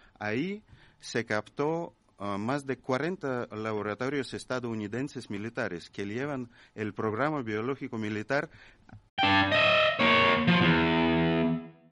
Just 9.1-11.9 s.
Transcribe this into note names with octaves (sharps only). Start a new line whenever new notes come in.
D4 G5
D#5 E5
A#3 C#5
F3
E2